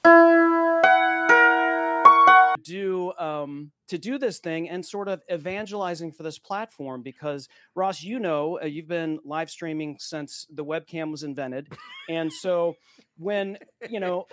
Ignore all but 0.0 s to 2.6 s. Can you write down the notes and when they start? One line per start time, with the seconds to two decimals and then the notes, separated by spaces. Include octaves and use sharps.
0.05 E4
0.83 F#5
1.29 A#4
2.05 C#6
2.27 F#5